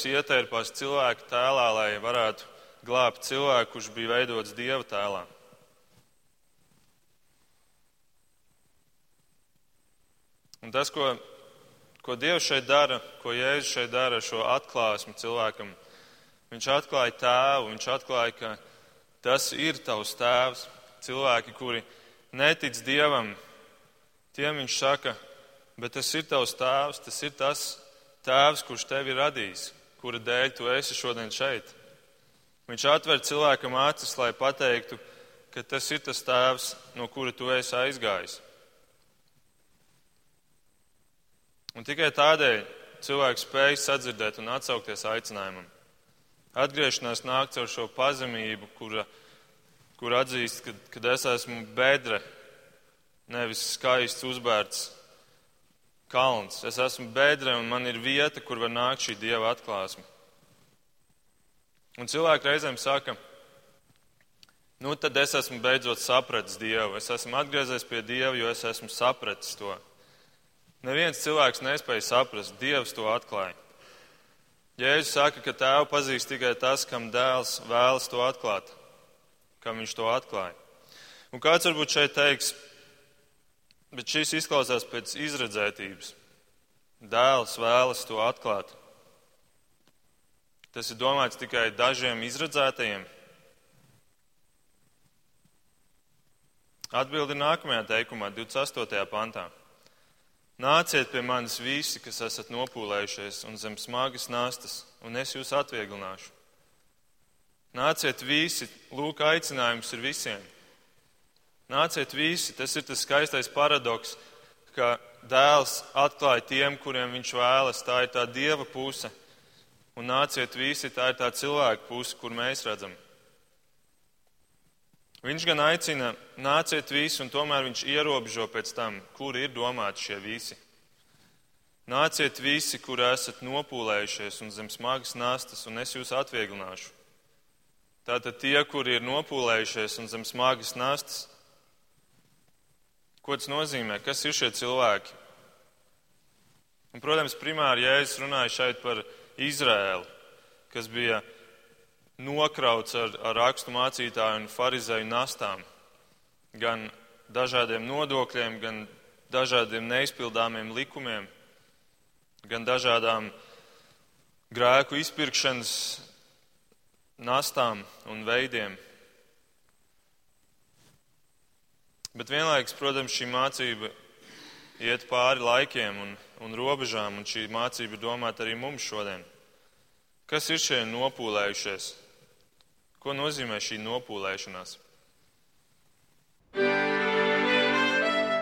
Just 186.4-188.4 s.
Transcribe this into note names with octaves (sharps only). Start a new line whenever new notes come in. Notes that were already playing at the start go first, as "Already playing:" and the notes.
D3 G3 B3 D4 G4
A4
B4
C5
E5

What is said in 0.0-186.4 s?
ietērpās cilvēku tēlā, lai varētu glābt cilvēku, kurš bija veidots dieva tēlā. Un tas, ko, ko Dievs šeit dara, ko Jēzus šeit dara ar šo atklāsmi cilvēkam, Viņš atklāja tēvu, viņš atklāja, ka tas ir tavs tēvs. Cilvēki, kuri netic dievam, tiem viņš saka, bet tas ir tavs tēvs, tas ir tas tēvs, kurš tevi ir radījis, kura dēļ tu esi šodien šeit. Viņš atver cilvēkam acis, lai pateiktu, ka tas ir tas tēvs, no kura tu esi aizgājis. Un tikai tādēļ cilvēks spēj sadzirdēt un atsaukties aicinājumam. Atgriešanās nāk caur šo pazemību, kura, kur atzīst, ka, kad es esmu bedre, nevis skaists uzbērts kalns. Es esmu bedre un man ir vieta, kur var nākt šī dieva atklāsme. Un cilvēki reizēm saka, nu tad es esmu beidzot sapratis dievu, es esmu atgriezies pie dieva, jo es esmu sapratis to. Neviens cilvēks nespēja saprast, dievs to atklāja. Jēzus saka, ka tēvu pazīst tikai tas, kam dēls vēlas to atklāt, kam viņš to atklāja. Un kāds varbūt šeit teiks, bet šis izklausās pēc izredzētības. Dēls vēlas to atklāt. Tas ir domāts tikai dažiem izredzētajiem. Atbildi nākamajā teikumā, 28. pantā. Nāciet pie manis visi, kas esat nopūlējušies un zem smagas nastas, un es jūs atvieglināšu. Nāciet visi, lūk, aicinājums ir visiem. Nāciet visi, tas ir tas skaistais paradoks, ka dēls atklāja tiem, kuriem viņš vēlas. Tā ir tā dieva puse. Un nāciet visi, tā ir tā cilvēka puse, kur mēs redzam. Viņš gan aicina, nāciet visi, un tomēr viņš ierobežo pēc tam, kur ir domāti šie visi. Nāciet visi, kur esat nopūlējušies un zem smagas nastas, un es jūs atvieglināšu. Tātad tie, kuri ir nopūlējušies un zem smagas nastas, ko tas nozīmē? Kas ir šie cilvēki? Un, protams, primāri Jēzus runāja šeit par Izrēlu, kas bija nokrauts ar, ar rakstu mācītāju un farizēju nastām, gan dažādiem nodokļiem, gan dažādiem neizpildāmiem likumiem, gan dažādām grēku izpirkšanas nastām un veidiem. Bet vienlaikus, protams, šī mācība iet pāri laikiem un, un robežām, un šī mācība ir domāta arī mums šodien. Kas ir šie nopūlējušies? Ko nozīmē šī nopūlēšanās?